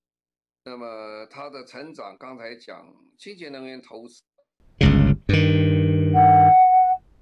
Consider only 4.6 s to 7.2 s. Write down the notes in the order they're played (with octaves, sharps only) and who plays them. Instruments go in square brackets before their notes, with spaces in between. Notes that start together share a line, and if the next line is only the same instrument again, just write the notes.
[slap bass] G1 C#2 C#3
G2 D#3
[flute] F#5